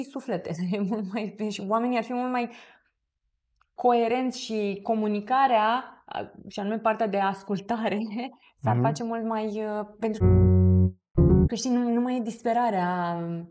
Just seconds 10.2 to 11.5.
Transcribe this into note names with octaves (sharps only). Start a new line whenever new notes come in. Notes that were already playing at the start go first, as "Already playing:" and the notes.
Already playing: A#1 F#2 F#3
F1 D#2 C#3 F3
F#3